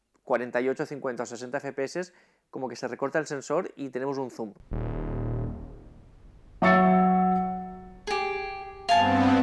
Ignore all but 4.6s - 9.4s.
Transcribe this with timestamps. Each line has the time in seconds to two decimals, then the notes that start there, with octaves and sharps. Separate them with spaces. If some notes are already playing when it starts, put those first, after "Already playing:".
4.71 D#1
6.62 F#3 E5 C#6 E6 A6 C#7
8.07 G4 G#4
8.89 G2 B3 C4 F5 G#5 A5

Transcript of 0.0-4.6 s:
48, 50 o 60 FPS, como que se recorta el sensor y tenemos un zoom.